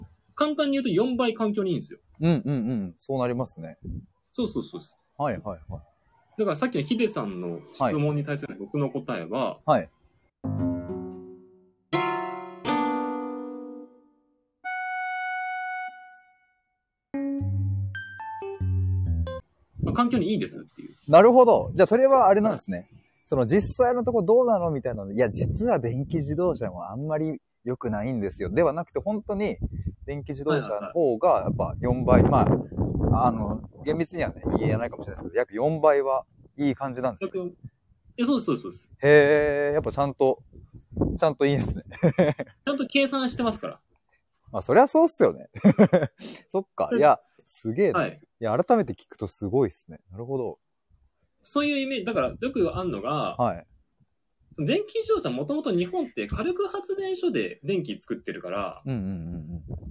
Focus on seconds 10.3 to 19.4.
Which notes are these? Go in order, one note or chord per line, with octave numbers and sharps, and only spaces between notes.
G#1
F2
F#3
F#3 F4 E5
A#3 B3 D4
F#5
C#4
G2
G6
A5
G4
F#2
E2
C5